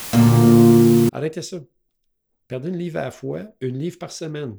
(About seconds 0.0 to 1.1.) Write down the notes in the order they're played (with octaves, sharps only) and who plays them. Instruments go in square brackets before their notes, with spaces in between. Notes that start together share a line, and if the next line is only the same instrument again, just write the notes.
[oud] D2 A#2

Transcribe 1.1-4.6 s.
Arrêtez ça. Perdez une livre à la fois, une livre par semaine.